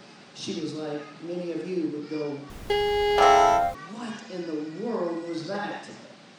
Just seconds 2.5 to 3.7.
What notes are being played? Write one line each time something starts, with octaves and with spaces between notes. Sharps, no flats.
G#4
G3 C4 E4 A4 F5